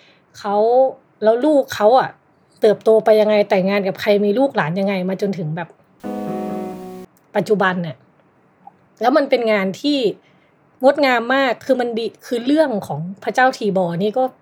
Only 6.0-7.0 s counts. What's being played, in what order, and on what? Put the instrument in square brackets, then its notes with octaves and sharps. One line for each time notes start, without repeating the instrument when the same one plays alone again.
[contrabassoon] G#2 [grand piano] B3
[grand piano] F#3
F#3
F#3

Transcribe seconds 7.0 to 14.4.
ปัจจุบันเนี่ยแล้วมันเป็นงานที่งดงามมากคือมันดีคือเรื่องของพระเจ้าทีบอนี่ก็